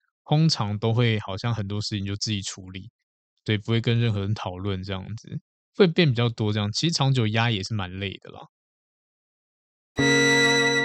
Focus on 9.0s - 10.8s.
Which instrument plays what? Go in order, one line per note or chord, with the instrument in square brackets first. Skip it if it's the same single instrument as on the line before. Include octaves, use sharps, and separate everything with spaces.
[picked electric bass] C#3 [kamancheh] A#3 [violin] B6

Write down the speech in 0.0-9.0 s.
通常都会好像很多事情就自己处理。对，不会跟任何人讨论这样子，会变比较多这样。其实长久压也是蛮累的啦。